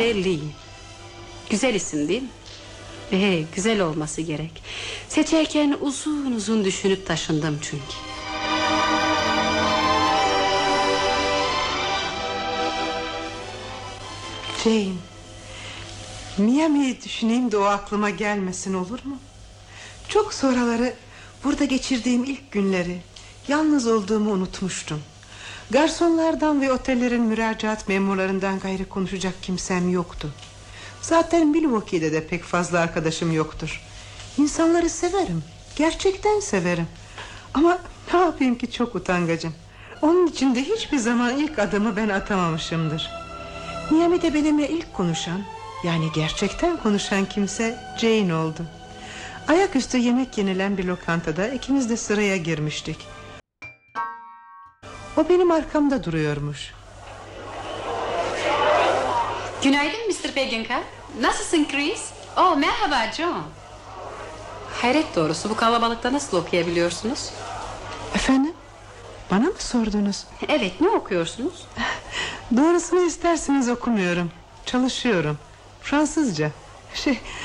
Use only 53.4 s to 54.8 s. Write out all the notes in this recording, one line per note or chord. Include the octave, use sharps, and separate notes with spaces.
D7
A#5 C#6 E6 G6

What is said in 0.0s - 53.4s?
de Lee. Güzel isim değil mi? Ee, güzel olması gerek. Seçerken uzun uzun düşünüp taşındım çünkü. Jane Miami'yi düşüneyim de o aklıma gelmesin olur mu? Çok sonraları burada geçirdiğim ilk günleri Yalnız olduğumu unutmuştum. Garsonlardan ve otellerin müracaat memurlarından gayrı konuşacak kimsem yoktu. Zaten Milwaukee'de de pek fazla arkadaşım yoktur. İnsanları severim Gerçekten severim. Ama ne yapayım ki çok utangacım. Onun için de hiçbir zaman ilk adımı ben atamamışımdır Miami'de benimle ilk konuşan Yani gerçekten konuşan kimse Jane oldu Ayaküstü yemek yenilen bir lokantada ikimiz de sıraya girmiştik